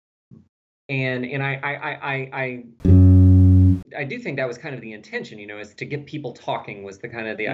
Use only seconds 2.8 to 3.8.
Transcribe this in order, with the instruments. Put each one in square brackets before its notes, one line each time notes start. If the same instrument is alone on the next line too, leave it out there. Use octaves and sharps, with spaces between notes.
[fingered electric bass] F#2